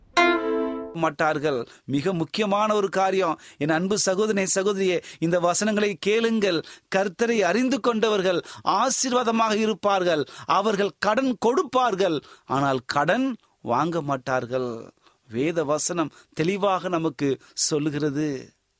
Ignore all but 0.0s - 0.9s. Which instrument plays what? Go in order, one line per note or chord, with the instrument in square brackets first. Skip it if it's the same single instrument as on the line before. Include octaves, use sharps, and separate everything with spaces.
[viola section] C4 E4 A4 [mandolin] F4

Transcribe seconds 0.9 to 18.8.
மாட்டார்கள். மிக முக்கியமான ஒரு காரியம். என் அன்பு சகோதரனை சகோதரியே இந்த வசனங்களை கேளுங்கள். கர்த்தரை அறிந்து கொண்டவர்கள் ஆசீர்வாதமாக இருப்பார்கள். அவர்கள் கடன் கொடுப்பார்கள். ஆனால் கடன் வாங்க மாட்டார்கள். வேத வசனம் தெளிவாக நமக்கு சொல்லுகிறது.